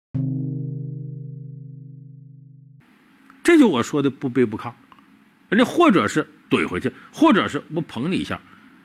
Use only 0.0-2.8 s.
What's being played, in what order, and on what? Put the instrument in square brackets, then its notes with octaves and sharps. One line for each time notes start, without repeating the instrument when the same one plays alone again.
[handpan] C3 D#3